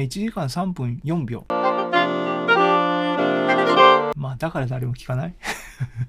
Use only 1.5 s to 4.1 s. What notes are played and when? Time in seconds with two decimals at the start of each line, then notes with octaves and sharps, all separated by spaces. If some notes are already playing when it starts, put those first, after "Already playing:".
Already playing: F3 A#3 D4
1.62 G4 C5
1.78 G4
1.93 C3 F3 A#3 D4 F4
2.24 G4
2.48 A#4
2.55 F3 D4 G4
3.16 C3 F3 A#3 D4
3.46 G4 C5
3.56 G4
3.66 F4 A#4
3.77 D3 A#3 D4 G4 C5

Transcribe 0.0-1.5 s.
1時間3分4秒。